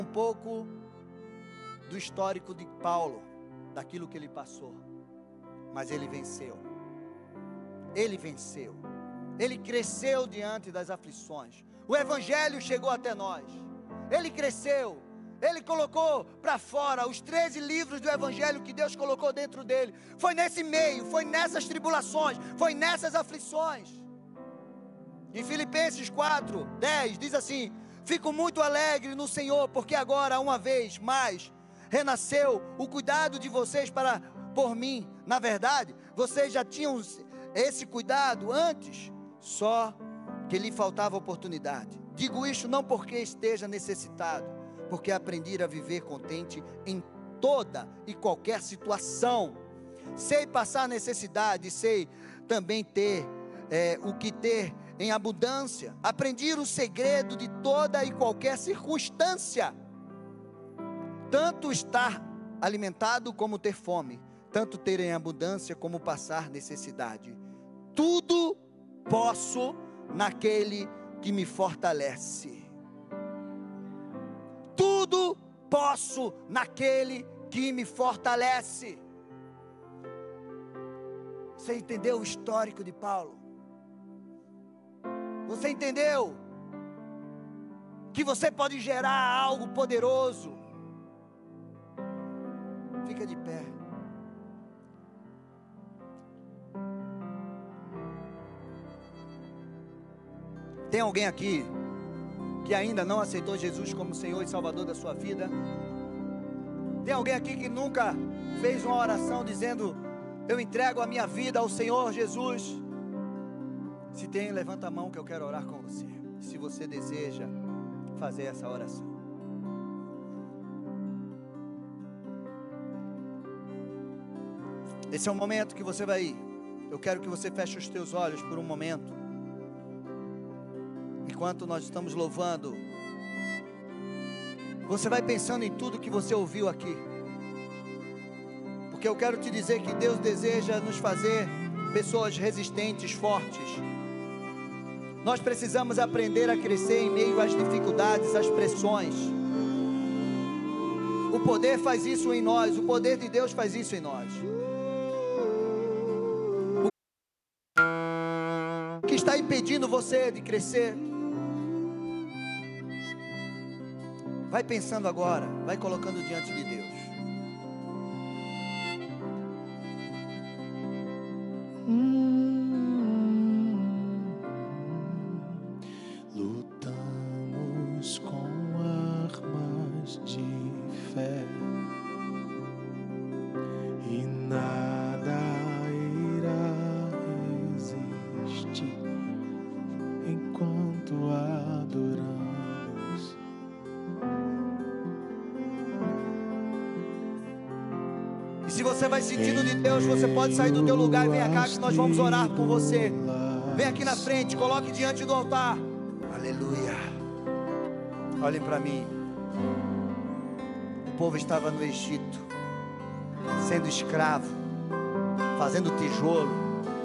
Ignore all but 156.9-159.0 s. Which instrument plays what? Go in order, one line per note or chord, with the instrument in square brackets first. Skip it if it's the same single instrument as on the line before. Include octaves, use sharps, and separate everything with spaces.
[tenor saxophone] E3 [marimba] F6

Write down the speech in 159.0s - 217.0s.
que está impedindo você de crescer? Vai pensando agora, vai colocando diante de Deus. Deus, você pode sair do teu lugar e vem cá que nós vamos orar por você. Vem aqui na frente, coloque diante do altar. Aleluia. Olhem para mim. O povo estava no Egito, sendo escravo, fazendo tijolo,